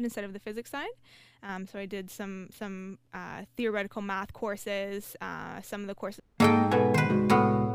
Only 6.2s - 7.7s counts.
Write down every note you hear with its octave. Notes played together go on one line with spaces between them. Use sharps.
G#2 A#3 A4 D#5 G5
B2 A4 B4 G#5
D#3 B4 C5
C2 G#3 F#4
A2 B3